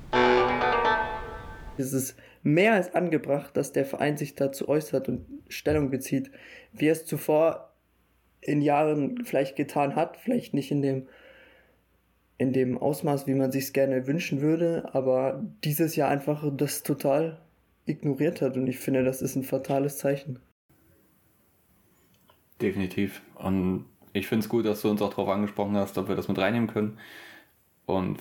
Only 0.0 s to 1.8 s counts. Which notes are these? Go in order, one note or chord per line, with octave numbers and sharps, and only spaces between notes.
B2 A3
G#3
G3
G#3
A3 B3
A#3
A3